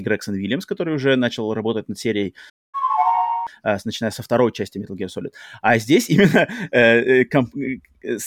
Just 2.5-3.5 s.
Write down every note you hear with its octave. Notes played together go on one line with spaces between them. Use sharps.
C#6
C6
A5
F#5
A#5